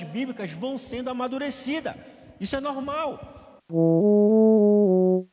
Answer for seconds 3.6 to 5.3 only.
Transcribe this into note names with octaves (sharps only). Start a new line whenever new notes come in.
E3
G#3
A3
G#3
F#3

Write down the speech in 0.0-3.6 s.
bíblicas vão sendo amadurecidas. Isso é normal.